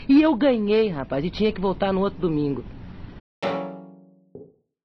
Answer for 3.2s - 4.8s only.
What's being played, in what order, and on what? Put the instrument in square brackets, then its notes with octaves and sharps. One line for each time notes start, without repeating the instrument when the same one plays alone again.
[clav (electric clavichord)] E3 F#3 G3 A#3 C#4 A4